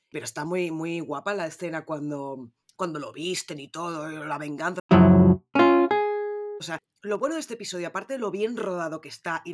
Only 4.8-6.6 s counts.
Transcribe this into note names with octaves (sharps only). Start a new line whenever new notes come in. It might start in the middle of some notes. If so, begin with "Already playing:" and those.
C#2 F#2 F3 F#3 E4
C#4 F4
G#4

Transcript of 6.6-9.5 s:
O sea, lo bueno de este episodio, aparte de lo bien rodado que está y